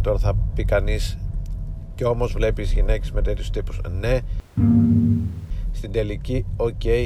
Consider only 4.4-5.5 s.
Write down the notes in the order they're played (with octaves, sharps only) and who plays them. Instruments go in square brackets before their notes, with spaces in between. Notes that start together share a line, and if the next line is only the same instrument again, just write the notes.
[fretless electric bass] G#1 E2 G2 A#3